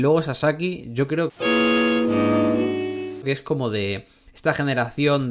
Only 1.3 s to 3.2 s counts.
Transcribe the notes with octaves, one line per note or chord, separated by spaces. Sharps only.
A#3 E4 F4 G#4 B4 C#5
G#2 D4 D#4
F#4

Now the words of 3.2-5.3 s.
que es como de esta generación